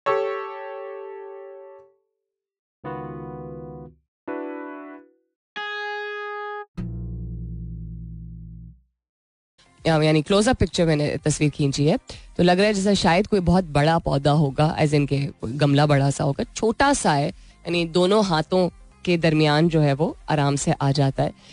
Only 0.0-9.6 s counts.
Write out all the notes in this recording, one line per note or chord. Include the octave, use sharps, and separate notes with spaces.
G4 A4 C#5
C#2 D#3 B3 F4 F#4 B4
D4 E4 F#4 B4
G#4
A#1 E3